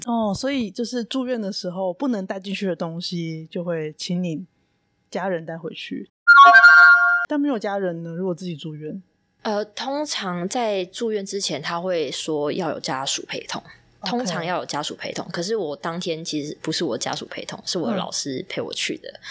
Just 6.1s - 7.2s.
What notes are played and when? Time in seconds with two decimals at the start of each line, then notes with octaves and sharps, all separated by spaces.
6.27 F6
6.36 C#6
6.44 F5
6.53 G6
6.61 F6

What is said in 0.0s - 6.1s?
哦，所以就是住院的时候不能带进去的东西，就会请你家人带回去。